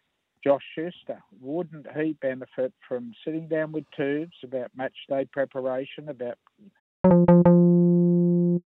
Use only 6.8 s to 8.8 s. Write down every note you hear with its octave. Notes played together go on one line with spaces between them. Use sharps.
F#3
F3
F3
F3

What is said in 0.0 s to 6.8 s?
Josh Schuster, wouldn't he benefit from sitting down with Tubes about match day preparation, about